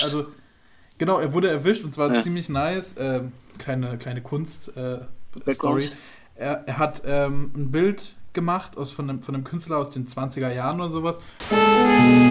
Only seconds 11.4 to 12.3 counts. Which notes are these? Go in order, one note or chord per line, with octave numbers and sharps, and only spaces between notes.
G#3 A4
B3
G#4
B2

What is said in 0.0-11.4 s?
Also, genau, er wurde erwischt und zwar Ja. ziemlich nice. Ähm, kleine kleine Kunst äh. Er, er hat ähm, ein Bild gemacht aus, von, einem, von einem Künstler aus den 20er Jahren oder sowas,